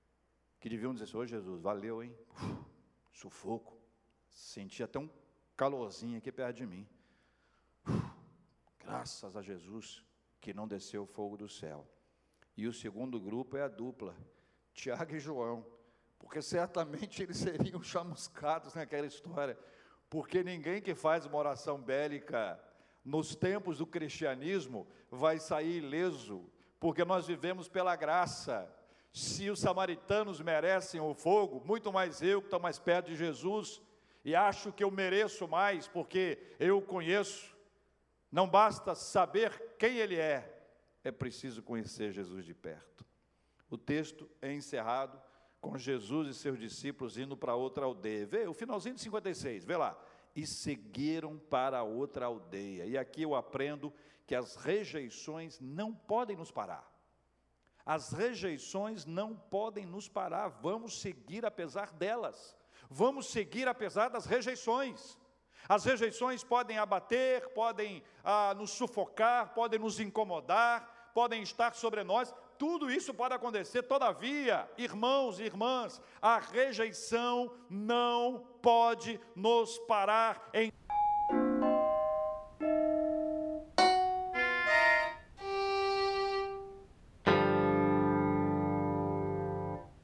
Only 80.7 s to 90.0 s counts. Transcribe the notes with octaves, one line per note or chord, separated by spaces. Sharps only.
G#5
A#3 C4 D4 F4 C5
D#5 G5 C6
D#4 D#5 E5
F#4
B3 F4
E4 D#5 A#5
G4
G2 D3 F3 G3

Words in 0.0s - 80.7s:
que deviam dizer assim: Ô Jesus, valeu, hein? Uf, sufoco. Senti até um calorzinho aqui perto de mim. Uf, graças a Jesus que não desceu o fogo do céu. E o segundo grupo é a dupla, Tiago e João, porque certamente eles seriam chamuscados naquela história, porque ninguém que faz uma oração bélica nos tempos do cristianismo vai sair ileso, porque nós vivemos pela graça. Se os samaritanos merecem o fogo, muito mais eu que estou mais perto de Jesus e acho que eu mereço mais porque eu o conheço. Não basta saber quem ele é, é preciso conhecer Jesus de perto. O texto é encerrado com Jesus e seus discípulos indo para outra aldeia. Vê o finalzinho de 56, vê lá. E seguiram para outra aldeia. E aqui eu aprendo que as rejeições não podem nos parar. As rejeições não podem nos parar. Vamos seguir apesar delas. Vamos seguir apesar das rejeições. As rejeições podem abater, podem ah, nos sufocar, podem nos incomodar, podem estar sobre nós, tudo isso pode acontecer, todavia, irmãos e irmãs, a rejeição não pode nos parar em